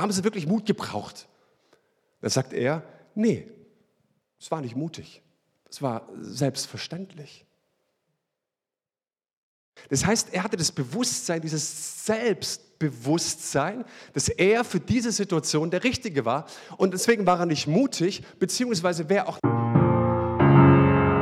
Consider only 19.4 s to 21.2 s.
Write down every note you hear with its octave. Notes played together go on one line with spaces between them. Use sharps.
A#2 A#3
F2 F3
C#2 C#3
F#2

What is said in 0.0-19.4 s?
haben Sie wirklich Mut gebraucht. Da sagt er, nee, es war nicht mutig, es war selbstverständlich. Das heißt, er hatte das Bewusstsein, dieses Selbstbewusstsein, dass er für diese Situation der Richtige war. Und deswegen war er nicht mutig, beziehungsweise wäre auch